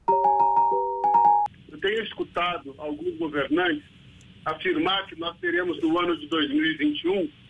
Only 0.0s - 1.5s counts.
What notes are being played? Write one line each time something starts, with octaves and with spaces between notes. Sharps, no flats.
G4 C#5 A#5
G#5
A#5
A#5
G4 B4
G#5
A#5
G#5